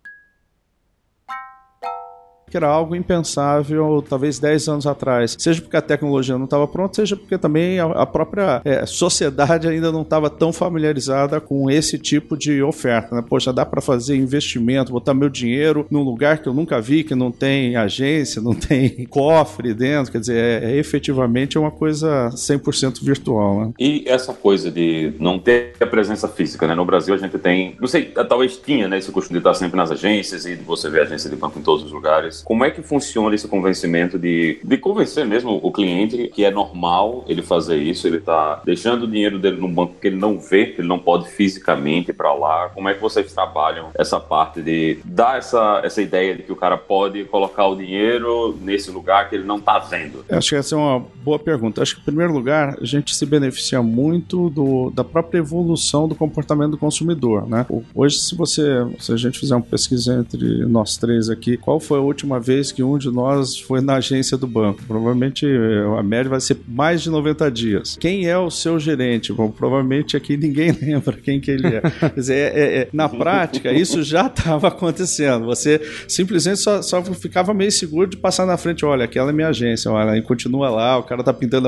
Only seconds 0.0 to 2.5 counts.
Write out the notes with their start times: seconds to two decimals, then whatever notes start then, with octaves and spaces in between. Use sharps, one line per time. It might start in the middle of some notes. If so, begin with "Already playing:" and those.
0.05 G#6
1.29 G5 C6 E6 G6 A#6 C#7
1.82 B4 F5 G5 A5 A#5 E6